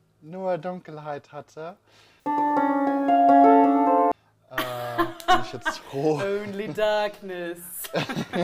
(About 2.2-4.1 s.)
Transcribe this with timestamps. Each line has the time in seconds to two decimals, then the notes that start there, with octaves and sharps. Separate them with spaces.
2.26 D4
2.38 D5
2.57 C#4
2.87 G#5
3.08 F5
3.29 C#4
3.44 A4
3.64 D4
3.86 C5